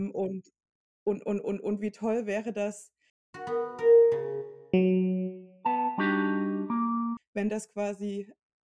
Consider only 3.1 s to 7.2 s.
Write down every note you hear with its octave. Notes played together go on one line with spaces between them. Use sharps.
F#4
B3
A#4
C#3
F#3
B3 A5
G3 D4 D#4 F#4 G4
A#3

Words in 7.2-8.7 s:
wenn das quasi